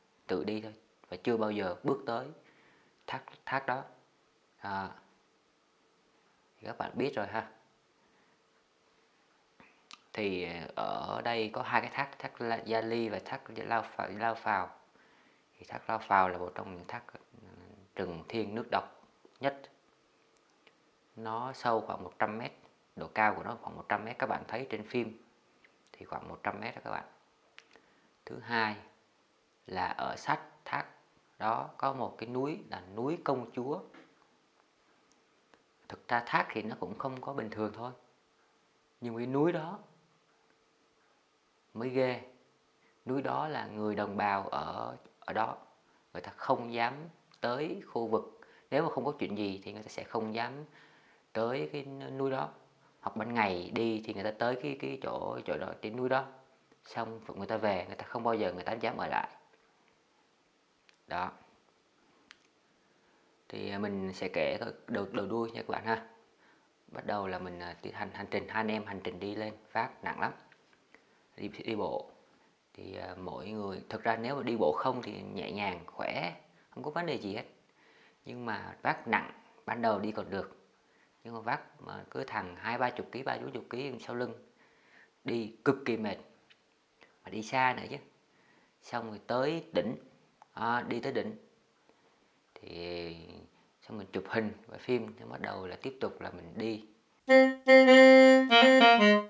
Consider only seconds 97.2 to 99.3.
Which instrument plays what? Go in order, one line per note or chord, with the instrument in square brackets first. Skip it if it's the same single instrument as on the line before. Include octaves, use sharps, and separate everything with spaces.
[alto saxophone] C4
C4
C4
A#3
C4
A#3
G#3